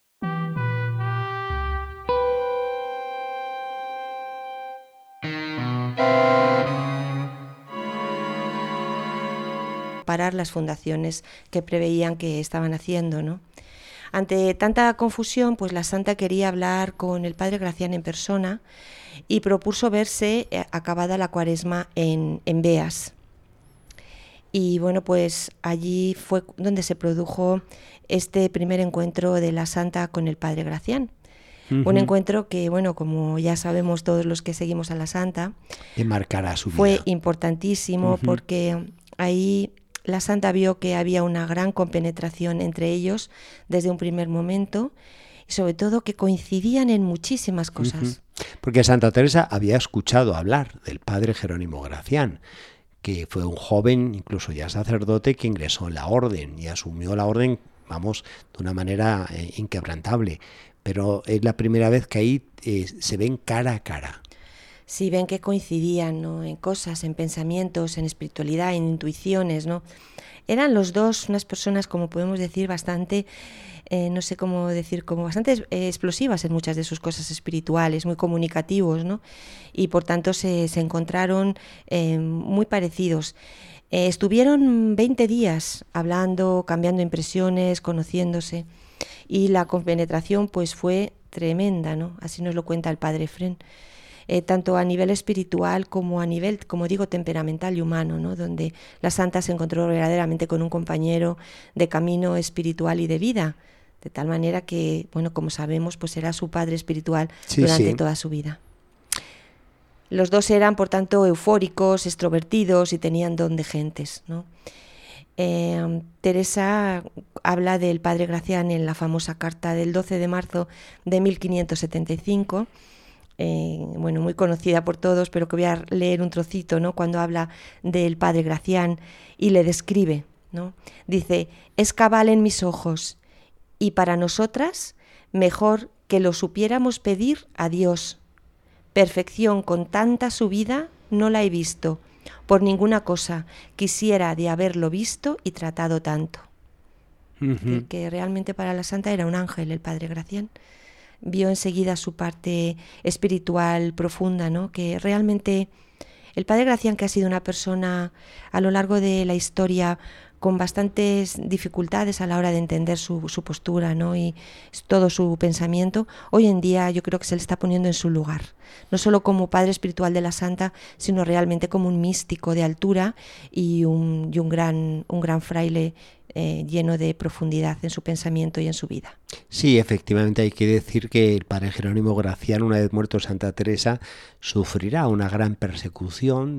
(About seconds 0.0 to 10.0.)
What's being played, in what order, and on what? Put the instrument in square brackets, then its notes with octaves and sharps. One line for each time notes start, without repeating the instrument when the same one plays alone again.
[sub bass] E3 [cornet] G4
[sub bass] A#2 [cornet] B4
[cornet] G4
[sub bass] C#2
[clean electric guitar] B4 [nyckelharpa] C5 G5
[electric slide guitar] D#3
B2
[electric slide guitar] B2 D3 E5 [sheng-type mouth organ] C4 B4 F5
[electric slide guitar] C#3 [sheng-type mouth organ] D#6
[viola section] D#3 G#3 A3 F4 C#5 B5